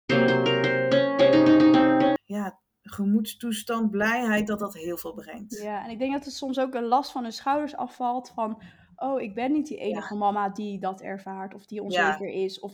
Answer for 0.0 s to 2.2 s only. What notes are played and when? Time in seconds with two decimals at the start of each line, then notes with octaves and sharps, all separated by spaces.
0.09 C3 F#3 A#3 C5
0.28 C5
0.46 A#4
0.64 C5
0.91 C#4
1.19 C3 F3 G#3 C#4
1.33 D#4
1.46 D#4
1.60 D#4
1.74 C4
2.00 C#4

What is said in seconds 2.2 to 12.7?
ja, gemoedstoestand, blijheid, dat dat heel veel brengt. Ja, en ik denk dat het soms ook een last van hun schouders afvalt van, oh, ik ben niet die enige mama die dat ervaart of die onzeker is of